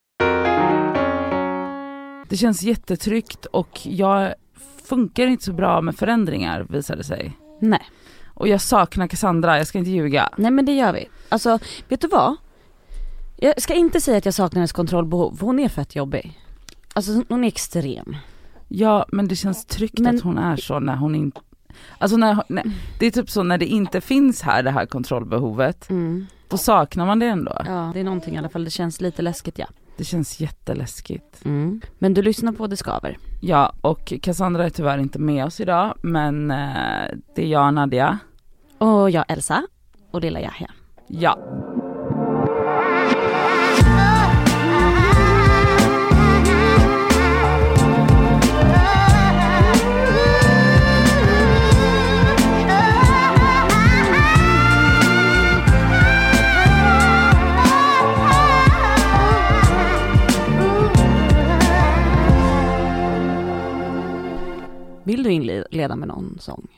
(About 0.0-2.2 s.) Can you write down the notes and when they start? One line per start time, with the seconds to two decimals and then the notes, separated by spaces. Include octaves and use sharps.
0.20 F2 F#4 A#4
0.45 F4 G#4
0.57 D#3 F#3
0.69 D#4 F#4
0.95 F2 C#4
1.31 F#3 C#4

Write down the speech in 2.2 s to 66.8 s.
det känns jättetryggt och jag funkar inte så bra med förändringar visar det sig. Nej. Och jag saknar Cassandra, jag ska inte ljuga. Nej men det gör vi. Alltså, vet du vad? Jag ska inte säga att jag saknar hennes kontrollbehov, för hon är fett jobbig. Alltså hon är extrem. Ja men det känns tryggt Men- att hon är så när hon inte Alltså när, när, det är typ så när det inte finns här det här kontrollbehovet, Mm. då saknar man det ändå. Ja, det är någonting i alla fall. Det känns lite läskigt ja. Det känns jätteläskigt. Mm. Men du lyssnar på Det Skaver. Ja och Cassandra är tyvärr inte med oss idag men eh, det är jag och Nadia. Och jag Elsa och lilla Yahya. Ja. Vill du inleda med någon sång?